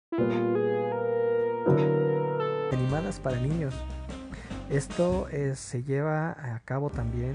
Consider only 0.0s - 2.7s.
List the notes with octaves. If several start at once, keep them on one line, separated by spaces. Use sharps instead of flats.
E4
A#2 G3 B3 F4
G#4
A#4
D3 F#3 B3 E4
A4